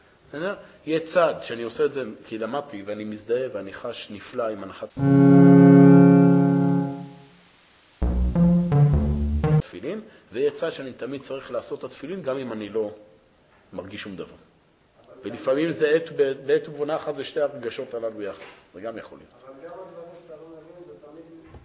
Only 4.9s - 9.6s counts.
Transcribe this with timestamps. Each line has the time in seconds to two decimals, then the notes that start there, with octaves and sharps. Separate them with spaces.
5.00 C#3 F3
8.02 B1
8.35 F3
8.72 D3
8.93 D2
9.44 D#3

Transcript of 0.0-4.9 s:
בסדר? יהיה צד שאני עושה את זה כי למדתי ואני מזדהה ואני חש נפלא עם הנחת